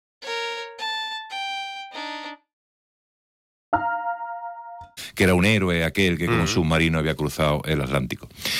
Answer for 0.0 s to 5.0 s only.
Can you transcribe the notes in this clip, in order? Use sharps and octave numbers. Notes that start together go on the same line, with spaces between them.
A#4 C#5
A5
G5
D4 D#4
F5 A#5 F6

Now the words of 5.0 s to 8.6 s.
que era un héroe aquel que con un submarino había cruzado el Atlántico.